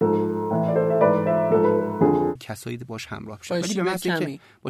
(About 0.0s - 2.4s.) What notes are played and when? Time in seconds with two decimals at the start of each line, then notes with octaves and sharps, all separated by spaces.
0.01 G#2 F3 A4
0.51 A2 E3
0.68 D5
0.76 A4 C5
0.90 E5
1.01 G#2 E3 B4 D5
1.26 C5 E5
1.51 G#2 F3 A4
1.64 B4
1.77 A4
2.01 F2 D3 F3 G#4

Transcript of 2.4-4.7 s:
کسایی باش همراه بشن. ولی به که با